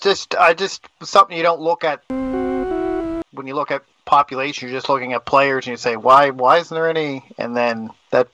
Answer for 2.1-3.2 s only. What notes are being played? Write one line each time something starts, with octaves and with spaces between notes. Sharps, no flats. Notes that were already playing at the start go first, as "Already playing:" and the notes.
Already playing: C4
F#4
E4